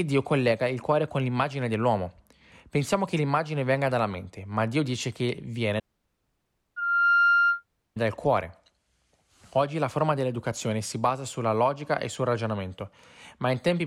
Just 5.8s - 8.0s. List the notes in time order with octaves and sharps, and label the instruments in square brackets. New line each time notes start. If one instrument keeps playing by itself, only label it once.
[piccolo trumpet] F6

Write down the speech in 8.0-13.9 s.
dal cuore. Oggi la forma dell'educazione si basa sulla logica e sul ragionamento, ma in tempi